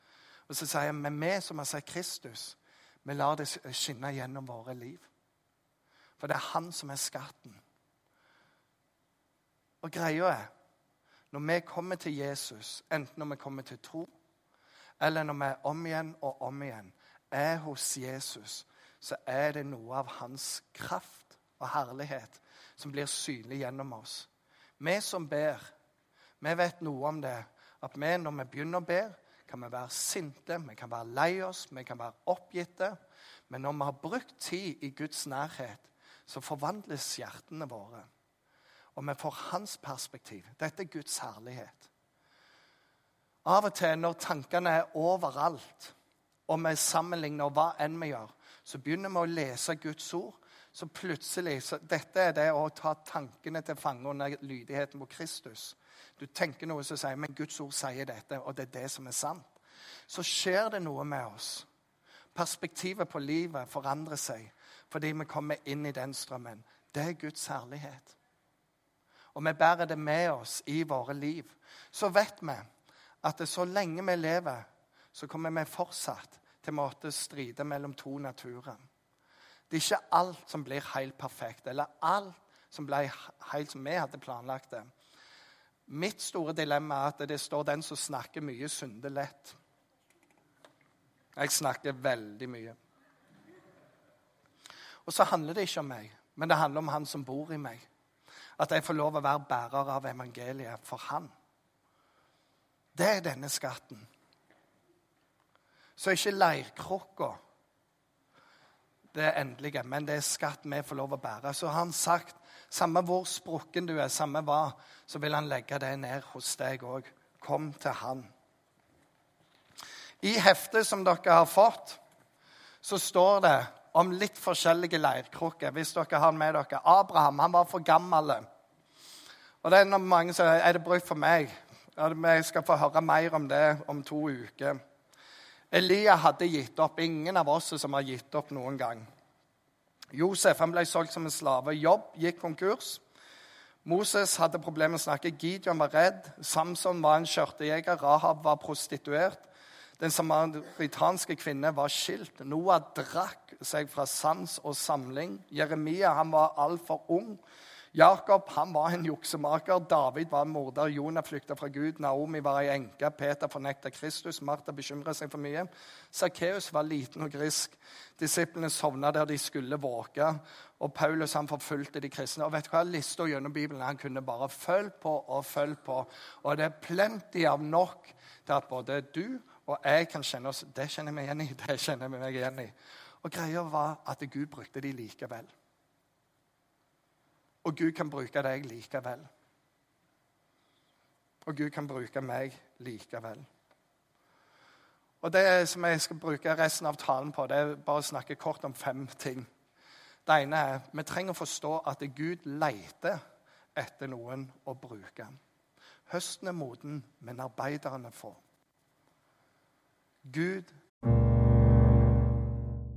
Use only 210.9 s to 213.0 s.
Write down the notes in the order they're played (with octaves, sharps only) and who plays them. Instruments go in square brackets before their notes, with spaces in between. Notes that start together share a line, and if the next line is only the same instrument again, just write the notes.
[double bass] C#2 A#2